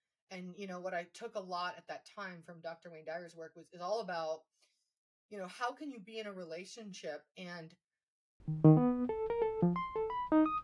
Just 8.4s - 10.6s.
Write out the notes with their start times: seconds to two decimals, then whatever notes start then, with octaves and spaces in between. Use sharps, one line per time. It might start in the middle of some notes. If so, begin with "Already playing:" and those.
8.48 D#3
8.64 D#3
8.77 B3
9.09 A4
9.30 A#4
9.42 A4
9.62 F3
9.76 C6
9.96 A4
10.10 B5
10.32 D#4
10.46 D#6